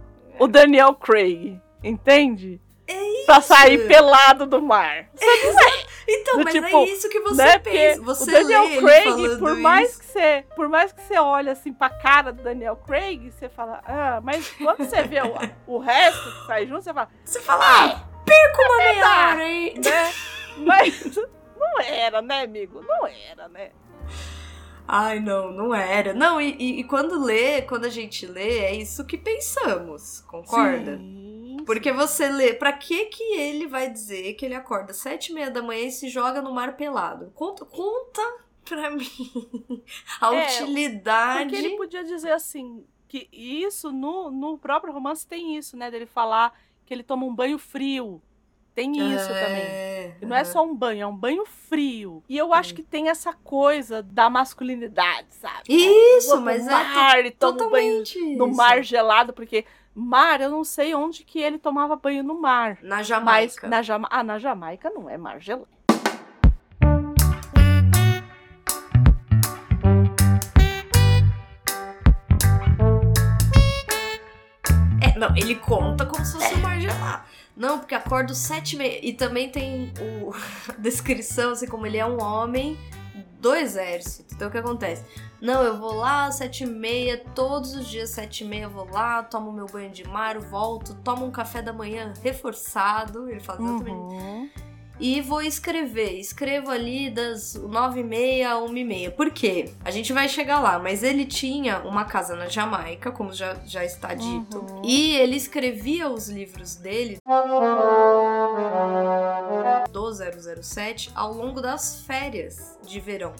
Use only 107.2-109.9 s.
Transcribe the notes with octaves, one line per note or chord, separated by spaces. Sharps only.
C4
C4
A#3
A3
G#3
F#3
G#3
B3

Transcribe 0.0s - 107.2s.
o Daniel Craig, entende? É isso. Pra sair pelado do mar. Você é. não é. Então, do mas é tipo, é isso que você né? pensa. Você o Daniel Craig, por mais isso. que você, por mais que você olhe assim pra cara do Daniel Craig, você fala, ah, mas quando você vê o, o resto que sai junto, você fala, você fala, ah, perco uma meia hora, hein? Né? Mas não era, né, amigo? Não era, né? Ai, não, não era. Não, e, e, e, quando lê, quando a gente lê, é isso que pensamos, concorda? Sim. Porque você lê, pra que que ele vai dizer que ele acorda sete e meia da manhã e se joga no mar pelado? Conta, conta pra mim a é, utilidade. Porque ele podia dizer assim, que isso, no, no próprio romance tem isso, né? Dele falar que ele toma um banho frio. Tem isso é, também. Não é só um banho, é um banho frio. E eu acho que tem essa coisa da masculinidade, sabe? Isso, mas é mar, é toma banho isso. no mar gelado, porque mar, eu não sei onde que ele tomava banho no mar. Na Jamaica. Mas na, Jama ah, na Jamaica não é mar gelado. É, não, ele conta como se fosse o mar gelado. Não, porque acordo sete e meia. E também tem o, a descrição, assim, como ele é um homem do exército. Então o que acontece? Não, eu vou lá às sete e meia, todos os dias sete e meia eu vou lá, tomo meu banho de mar, volto, tomo um café da manhã reforçado. Ele fala exatamente. Uhum e vou escrever. Escrevo ali das 9h30 a 1h30. Por quê? A gente vai chegar lá, mas ele tinha uma casa na Jamaica, como já, já está dito, uhum. e ele escrevia os livros dele,